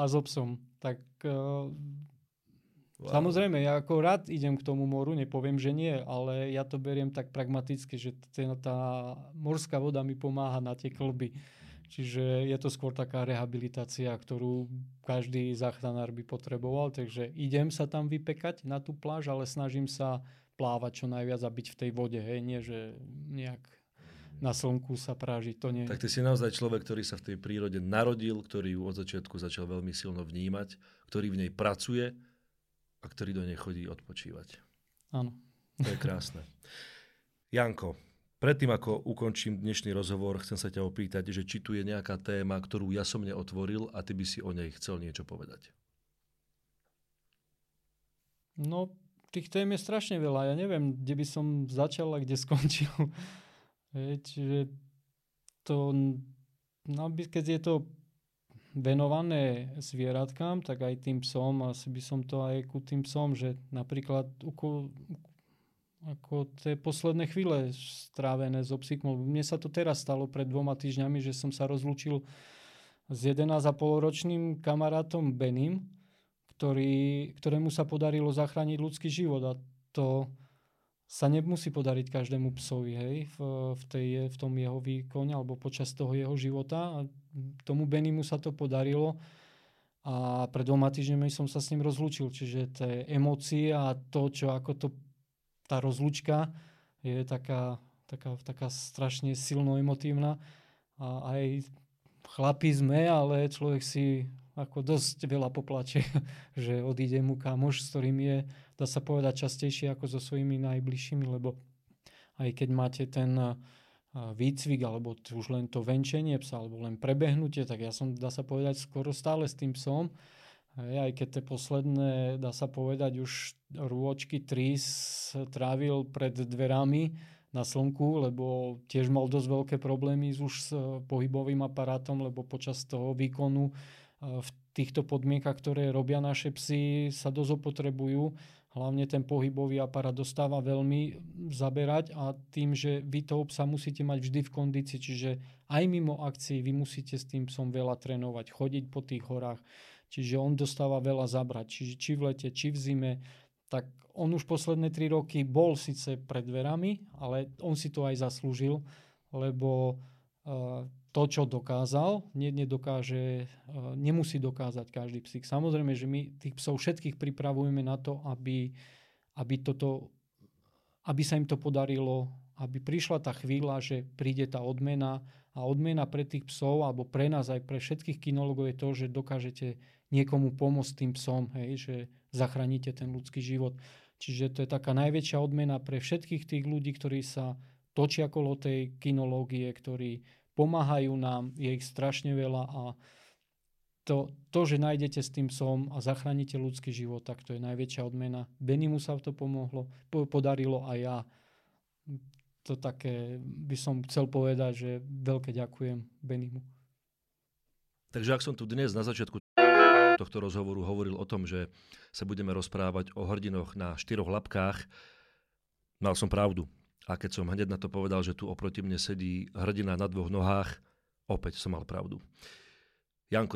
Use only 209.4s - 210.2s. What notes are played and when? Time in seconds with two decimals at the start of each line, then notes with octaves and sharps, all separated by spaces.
209.58 B2 F4
209.75 G#3 B3 E4
209.92 B2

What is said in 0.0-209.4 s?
so psom. Tak wow. Samozrejme, ja ako rád idem k tomu moru, nepoviem, že nie, ale ja to beriem tak pragmaticky, že tá morská voda mi pomáha na tie klby. Čiže je to skôr taká rehabilitácia, ktorú každý záchranár by potreboval. Takže idem sa tam vypekať na tú pláž, ale snažím sa plávať čo najviac a byť v tej vode. Hej, nie, že nejak na slnku sa práži, to nie. Tak ty si naozaj človek, ktorý sa v tej prírode narodil, ktorý ju od začiatku začal veľmi silno vnímať, ktorý v nej pracuje a ktorý do nej chodí odpočívať. Áno. To je krásne. Janko, Predtým, ako ukončím dnešný rozhovor, chcem sa ťa opýtať, že či tu je nejaká téma, ktorú ja som neotvoril a ty by si o nej chcel niečo povedať. No, tých tém je strašne veľa. Ja neviem, kde by som začal a kde skončil. Čiže to, no, keď je to venované zvieratkám, tak aj tým psom, asi by som to aj ku tým psom, že napríklad ako tie posledné chvíle strávené so psíkom. Mne sa to teraz stalo pred dvoma týždňami, že som sa rozlúčil s 11,5 ročným kamarátom Benim, ktorý, ktorému sa podarilo zachrániť ľudský život. A to sa nemusí podariť každému psovi hej, v, v, tej, v tom jeho výkone alebo počas toho jeho života. A tomu Benimu sa to podarilo a pred dvoma týždňami som sa s ním rozlúčil, čiže tie emócie a to, čo ako to, tá rozlúčka je taká, taká, taká strašne silno emotívna a aj chlapi sme, ale človek si ako dosť veľa poplače, že odíde mu kamoš, s ktorým je, dá sa povedať, častejšie ako so svojimi najbližšími, lebo aj keď máte ten výcvik, alebo už len to venčenie psa, alebo len prebehnutie, tak ja som, dá sa povedať, skoro stále s tým psom. Aj keď tie posledné, dá sa povedať, už rôčky trís trávil pred dverami na slnku, lebo tiež mal dosť veľké problémy už s pohybovým aparátom, lebo počas toho výkonu v týchto podmienkach, ktoré robia naše psy, sa dosť opotrebujú. Hlavne ten pohybový aparát dostáva veľmi zaberať a tým, že vy toho psa musíte mať vždy v kondícii, čiže aj mimo akcií vy musíte s tým psom veľa trénovať, chodiť po tých horách, čiže on dostáva veľa zabrať, čiže či v lete, či v zime, tak on už posledné 3 roky bol síce pred dverami, ale on si to aj zaslúžil, lebo uh, to, čo dokázal, nie, nedokáže, e, nemusí dokázať každý psík. Samozrejme, že my tých psov všetkých pripravujeme na to, aby, aby, toto, aby sa im to podarilo, aby prišla tá chvíľa, že príde tá odmena a odmena pre tých psov, alebo pre nás aj pre všetkých kinologov je to, že dokážete niekomu pomôcť tým psom, hej, že zachránite ten ľudský život. Čiže to je taká najväčšia odmena pre všetkých tých ľudí, ktorí sa točia kolo tej kinológie, ktorí pomáhajú nám, je ich strašne veľa a to, to, že nájdete s tým psom a zachránite ľudský život, tak to je najväčšia odmena. Benimu sa to pomohlo, podarilo a ja to také by som chcel povedať, že veľké ďakujem Benimu. Takže ak som tu dnes na začiatku